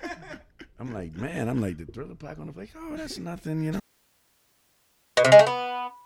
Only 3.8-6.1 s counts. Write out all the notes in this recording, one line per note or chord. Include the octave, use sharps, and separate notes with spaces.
B2
C3
G#3
A3
B3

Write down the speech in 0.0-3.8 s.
I'm like, man, I'm like the thriller plaque on the floor. Like, oh, that's nothing, you know.